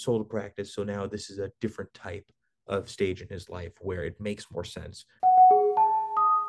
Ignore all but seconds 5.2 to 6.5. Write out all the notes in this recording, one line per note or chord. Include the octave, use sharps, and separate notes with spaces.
F#5
F#5
G#4
A5
D#6